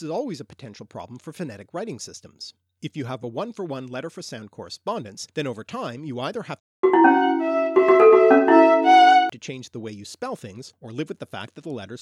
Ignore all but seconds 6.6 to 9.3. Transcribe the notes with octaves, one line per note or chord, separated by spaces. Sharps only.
F#4
E4
C#4 F#5
E5
F#4 E5
F#4
A4
F#4 E5
C#4
E4 E5
F#5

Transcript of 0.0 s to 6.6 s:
is always a potential problem for phonetic writing systems. If you have a one-for-one letter for sound correspondence, then over time you either have